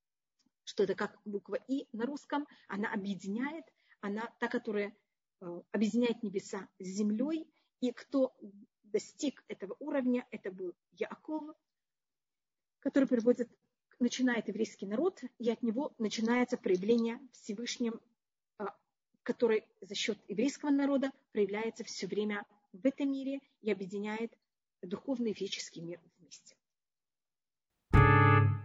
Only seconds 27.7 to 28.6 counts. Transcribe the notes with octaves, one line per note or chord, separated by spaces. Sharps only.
G#2 C#3 D4 G#4 A4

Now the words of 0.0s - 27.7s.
что это как буква «И» на русском, она объединяет, она та, которая э, объединяет небеса с землей, и кто достиг этого уровня, это был Яков, который приводит, начинает еврейский народ, и от него начинается проявление Всевышним, а, который за счет еврейского народа проявляется все время в этом мире и объединяет духовный и физический мир вместе.